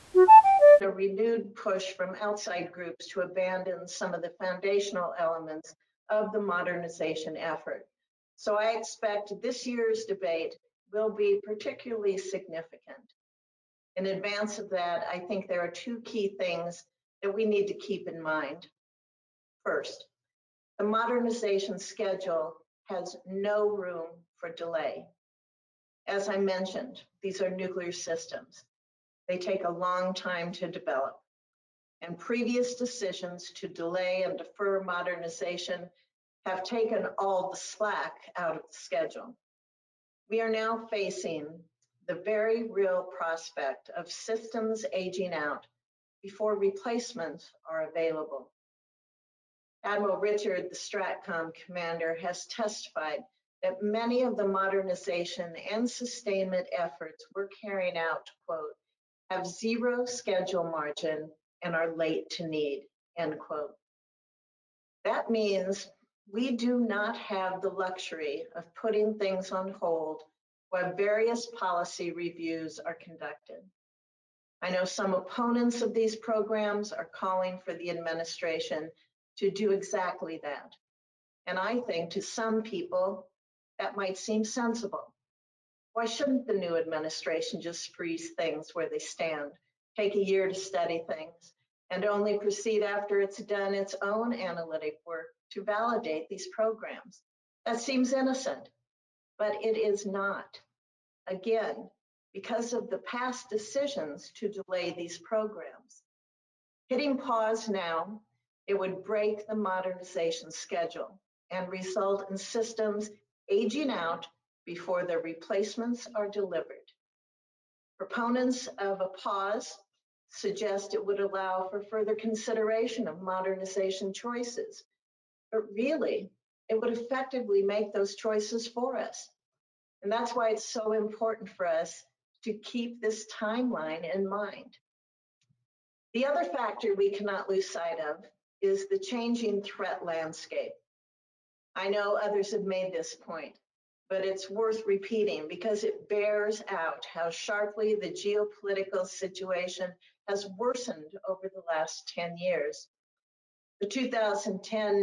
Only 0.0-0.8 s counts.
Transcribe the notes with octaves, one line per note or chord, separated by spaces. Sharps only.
F#4
A5
G5
D5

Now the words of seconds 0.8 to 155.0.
a renewed push from outside groups to abandon some of the foundational elements of the modernization effort. So I expect this year's debate will be particularly significant. In advance of that, I think there are two key things that we need to keep in mind. First, the modernization schedule has no room for delay. As I mentioned, these are nuclear systems. They take a long time to develop. And previous decisions to delay and defer modernization have taken all the slack out of the schedule. We are now facing the very real prospect of systems aging out before replacements are available. Admiral Richard, the STRATCOM commander, has testified that many of the modernization and sustainment efforts we're carrying out, quote, have zero schedule margin and are late to need, end quote. That means we do not have the luxury of putting things on hold while various policy reviews are conducted. I know some opponents of these programs are calling for the administration to do exactly that. And I think to some people, that might seem sensible. Why shouldn't the new administration just freeze things where they stand, take a year to study things, and only proceed after it's done its own analytic work to validate these programs. That seems innocent, but it is not. Again, because of the past decisions to delay these programs. Hitting pause now, it would break the modernization schedule and result in systems aging out before their replacements are delivered. Proponents of a pause suggest it would allow for further consideration of modernization choices but really, it would effectively make those choices for us. And that's why it's so important for us to keep this timeline in mind. The other factor we cannot lose sight of is the changing threat landscape. I know others have made this point, but it's worth repeating because it bears out how sharply the geopolitical situation has worsened over the last 10 years. The 2010